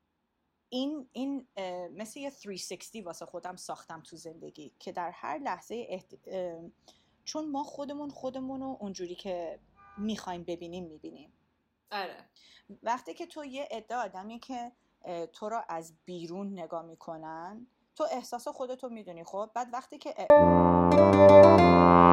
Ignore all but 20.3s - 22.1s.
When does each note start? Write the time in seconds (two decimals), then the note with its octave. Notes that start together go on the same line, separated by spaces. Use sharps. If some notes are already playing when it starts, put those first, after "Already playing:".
Already playing: D4
20.38 F2
20.91 D4
20.98 G2 E4
21.13 D4
21.29 D4
21.43 E4
21.58 F2 F4